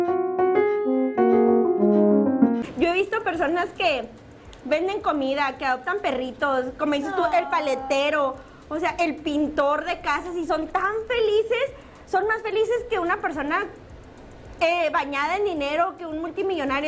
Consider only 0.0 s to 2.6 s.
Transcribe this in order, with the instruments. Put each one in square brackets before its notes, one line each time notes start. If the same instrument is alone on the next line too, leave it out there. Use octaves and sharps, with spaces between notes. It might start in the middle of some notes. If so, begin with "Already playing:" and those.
Already playing: [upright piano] F4
F#4
F#4
G#4
[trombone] C4
[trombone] A#3 [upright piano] F#4
[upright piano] G#4
F#4
F4
[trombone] G#3 [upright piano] F4
[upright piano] D#4
C#4
C4
A#3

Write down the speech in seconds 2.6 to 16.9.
Yo he visto personas que venden comida, que adoptan perritos, como dices tú, el paletero, o sea, el pintor de casas y son tan felices, son más felices que una persona eh, bañada en dinero que un multimillonario.